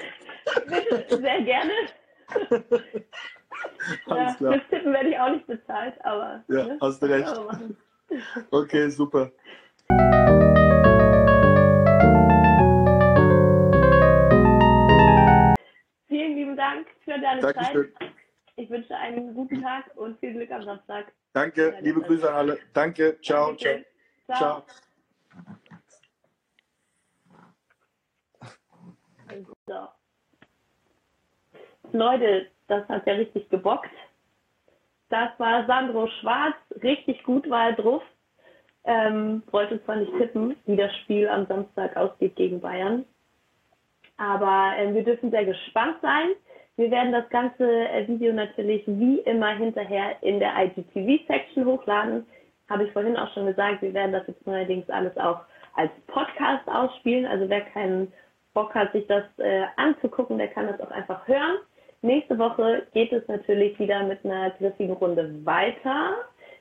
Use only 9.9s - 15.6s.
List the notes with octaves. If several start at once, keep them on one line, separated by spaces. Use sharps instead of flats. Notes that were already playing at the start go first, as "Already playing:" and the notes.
Already playing: B1 B2 G3 F#5 G5
E5
D#5
D#2 D#3 G3 D5
D#5
D#5
C#5
B1 A2 F#3 A3 C#5
D#5
D5
C#5
G2 D3 G3 C#5
D5
E5
D#2 D#3 F#3 A3 F5
A5
A5
A5
E2 B2 F#3 G#5
D5
D5
G2 D3 F#3 C#5
C5
C2 C3 E3 C#5
C5
C#5
D#5
B1 B2 G#3 D#5
A5
A#5
C#2 C3 E3 G#3 A#5
A5
G#5
G5
F#5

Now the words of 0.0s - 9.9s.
sehr gerne. ja, Fürs Tippen werde ich auch nicht bezahlt, aber. Ja, ne, hast du recht. Okay, super.